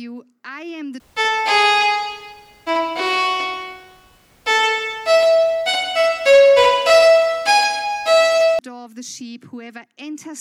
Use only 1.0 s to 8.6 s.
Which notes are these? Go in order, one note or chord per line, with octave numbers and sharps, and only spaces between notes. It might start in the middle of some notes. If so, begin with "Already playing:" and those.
A4
G#4
E4
F#4
A4
E5
F#5
E5
C#5
B4
E5
G#5
E5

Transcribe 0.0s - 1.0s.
you, I am the